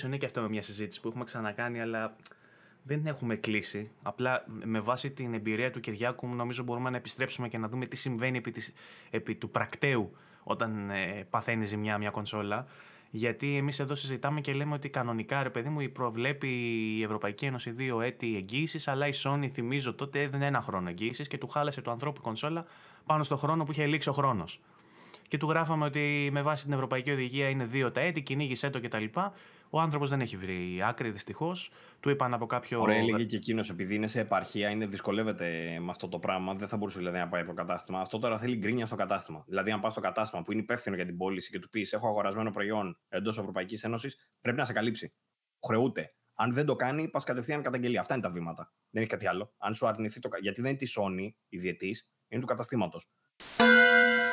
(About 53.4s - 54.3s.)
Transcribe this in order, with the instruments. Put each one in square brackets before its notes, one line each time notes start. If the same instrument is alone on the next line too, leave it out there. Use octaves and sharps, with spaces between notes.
[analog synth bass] A#3 [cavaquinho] B4 [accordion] F5 F#6 [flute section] G6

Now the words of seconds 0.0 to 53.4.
Είναι και αυτό μια συζήτηση που έχουμε ξανακάνει, αλλά δεν έχουμε κλείσει. Απλά με βάση την εμπειρία του Κυριάκου, νομίζω μπορούμε να επιστρέψουμε και να δούμε τι συμβαίνει επί, της, επί του πρακτέου όταν ε, παθαίνει ζημιά μια κονσόλα. Γιατί εμείς εδώ συζητάμε και λέμε ότι κανονικά, ρε παιδί μου, προβλέπει η Ευρωπαϊκή Ένωση δύο έτη εγγύησης, αλλά η Sony, θυμίζω, τότε έδινε ένα χρόνο εγγύησης και του χάλασε του ανθρώπου κονσόλα πάνω στο χρόνο που είχε λήξει ο χρόνος και του γράφαμε ότι με βάση την Ευρωπαϊκή Οδηγία είναι δύο τα έτη, κυνήγησέ το κτλ. Ο άνθρωπος δεν έχει βρει άκρη δυστυχώς. Του είπαν από κάποιο. Ωραία, έλεγε και εκείνος, επειδή είναι σε επαρχία, είναι, δυσκολεύεται με αυτό το πράγμα. Δεν θα μπορούσε δηλαδή, να πάει από κατάστημα. Αυτό τώρα θέλει γκρίνια στο κατάστημα. Δηλαδή, αν πας στο κατάστημα που είναι υπεύθυνο για την πώληση και του πεις: Έχω αγορασμένο προϊόν εντός Ευρωπαϊκής Ένωσης, πρέπει να σε καλύψει. Χρεούται. Αν δεν το κάνει, πας κατευθείαν καταγγελία. Αυτά είναι τα βήματα. Δεν έχει κάτι άλλο. Αν σου αρνηθεί το. Γιατί δεν είναι τη Sony, η διετή, είναι του καταστήματος